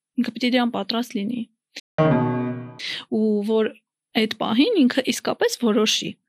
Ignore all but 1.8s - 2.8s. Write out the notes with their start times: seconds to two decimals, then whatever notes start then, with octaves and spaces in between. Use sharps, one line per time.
1.98 D#3
2.05 C#3
2.11 B2